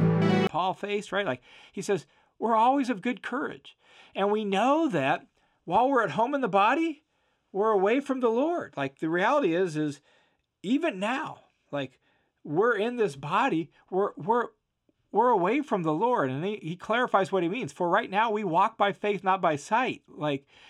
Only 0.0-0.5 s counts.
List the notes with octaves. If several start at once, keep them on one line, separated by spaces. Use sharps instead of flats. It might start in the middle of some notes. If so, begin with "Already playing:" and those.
Already playing: A2 E3 G3
E4
F#4